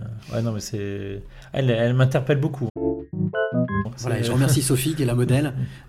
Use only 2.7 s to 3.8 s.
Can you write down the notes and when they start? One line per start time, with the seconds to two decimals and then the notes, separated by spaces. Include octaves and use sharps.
2.76 C#2 C#4 E4 F4 A4
3.13 G#2 D#3 F#3
3.33 A4 C5 E5 F#6
3.52 B2 F3 B3 D#5
3.68 D#2 G#2 G3 C6 G#6